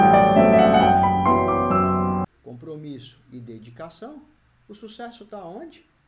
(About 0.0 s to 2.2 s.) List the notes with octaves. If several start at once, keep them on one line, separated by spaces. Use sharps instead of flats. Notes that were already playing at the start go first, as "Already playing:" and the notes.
Already playing: A1 G2 F#3 A3 G5
D5
G2 F#3 A3 C4 E5
E5
F#5
F#5
F#2 G5
B5
F#3 B3 E4 C6
D6
F#2 E6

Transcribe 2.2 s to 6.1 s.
compromisso e dedicação, o sucesso está onde?